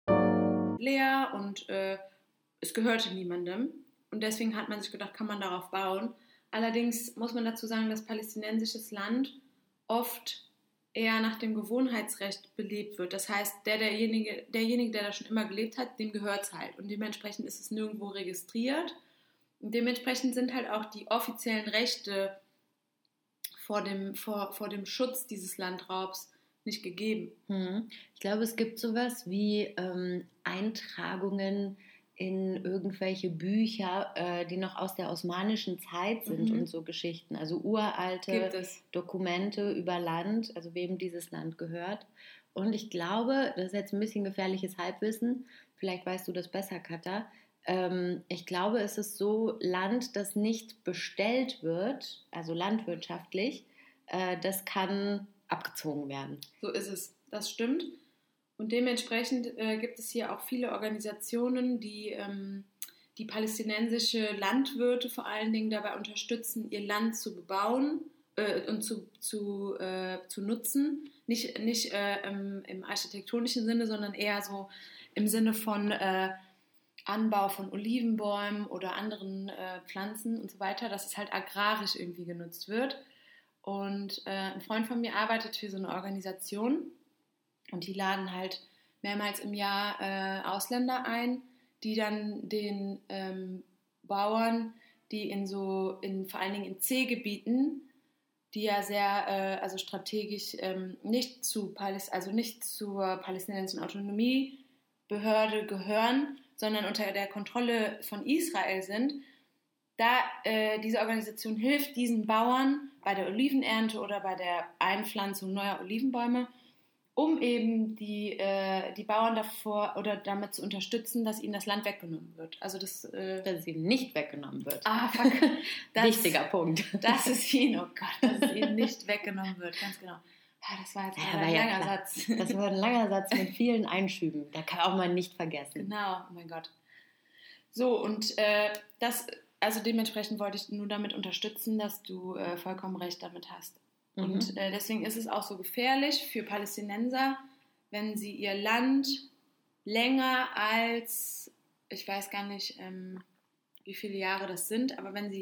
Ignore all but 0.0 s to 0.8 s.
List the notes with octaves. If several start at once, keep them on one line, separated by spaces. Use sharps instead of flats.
G#2 F#3 A#3 D5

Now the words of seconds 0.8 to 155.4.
leer und äh, es gehörte niemandem. Und deswegen hat man sich gedacht, kann man darauf bauen. Allerdings muss man dazu sagen, dass palästinensisches Land oft eher nach dem Gewohnheitsrecht belebt wird. Das heißt, der, derjenige, derjenige, der da schon immer gelebt hat, dem gehört es halt. Und dementsprechend ist es nirgendwo registriert. Und dementsprechend sind halt auch die offiziellen Rechte vor dem, vor, vor dem Schutz dieses Landraubs nicht gegeben. Mhm. Ich glaube, es gibt sowas wie ähm, Eintragungen in irgendwelche Bücher, äh, die noch aus der osmanischen Zeit sind Mhm. und so Geschichten. Also uralte. Dokumente über Land, also wem dieses Land gehört. Und ich glaube, das ist jetzt ein bisschen gefährliches Halbwissen, vielleicht weißt du das besser, Katha. Ähm, ich glaube, es ist so, Land, das nicht bestellt wird, also landwirtschaftlich, äh, das kann abgezogen werden. So ist es. Das stimmt. Und dementsprechend äh, gibt es hier auch viele Organisationen, die, ähm, die palästinensische Landwirte vor allen Dingen dabei unterstützen, ihr Land zu bebauen äh, und zu, zu, äh, zu nutzen. Nicht, nicht äh, im, im architektonischen Sinne, sondern eher so im Sinne von äh, Anbau von Olivenbäumen oder anderen äh, Pflanzen und so weiter, dass es halt agrarisch irgendwie genutzt wird. Und äh, ein Freund von mir arbeitet für so eine Organisation und die laden halt mehrmals im Jahr äh, Ausländer ein, die dann den ähm, Bauern, die in so, in, vor allen Dingen in C-Gebieten, die ja sehr, äh, also strategisch ähm, nicht zu Paläst also nicht zur palästinensischen Autonomiebehörde gehören, sondern unter der Kontrolle von Israel sind, da äh, diese Organisation hilft diesen Bauern bei der Olivenernte oder bei der Einpflanzung neuer Olivenbäume, um eben die, äh, die Bauern davor oder damit zu unterstützen, dass ihnen das Land weggenommen wird. Also das, äh, Dass es ihnen nicht weggenommen wird. ah, fuck. Das, Wichtiger Punkt. Dass es ihnen, oh Gott, dass es ihnen nicht weggenommen wird, ganz genau. Ja, das war jetzt Ja, ein ja langer klar. Satz. Das war ein langer Satz mit vielen Einschüben. Da kann auch man nicht vergessen. Genau, oh mein Gott. So, und äh, das, also dementsprechend wollte ich nur damit unterstützen, dass du äh, vollkommen recht damit hast. Mhm. Und äh, deswegen ist es auch so gefährlich für Palästinenser, wenn sie ihr Land länger als, ich weiß gar nicht, ähm, wie viele Jahre das sind, aber wenn sie